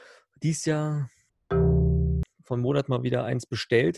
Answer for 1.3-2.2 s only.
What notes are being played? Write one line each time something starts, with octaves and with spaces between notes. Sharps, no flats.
D2 C3 E3 G4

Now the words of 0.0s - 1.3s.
dieses Jahr